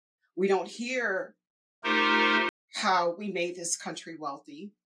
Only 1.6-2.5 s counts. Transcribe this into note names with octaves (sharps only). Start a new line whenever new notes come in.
A3 D#4 F4 G4 A#4 C5